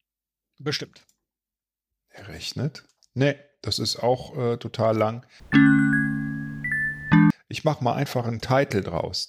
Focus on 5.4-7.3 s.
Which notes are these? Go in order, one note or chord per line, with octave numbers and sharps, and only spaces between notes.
D3 A3 C#4 A6
F#6
F#6
G#6
B6
A6
E3 G#3 D4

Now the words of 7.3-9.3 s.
Ich mache mal einfach einen Titel draus.